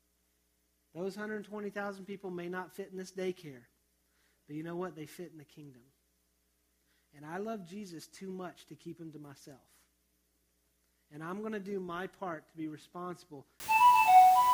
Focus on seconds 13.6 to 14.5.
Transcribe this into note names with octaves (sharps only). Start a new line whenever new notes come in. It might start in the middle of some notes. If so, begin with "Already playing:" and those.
A5
B5
A5
F#5
B5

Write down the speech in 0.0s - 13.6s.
Those 120,000 people may not fit in this daycare, but you know what? They fit in the kingdom. And I love Jesus too much to keep him to myself. And I'm going to do my part to be responsible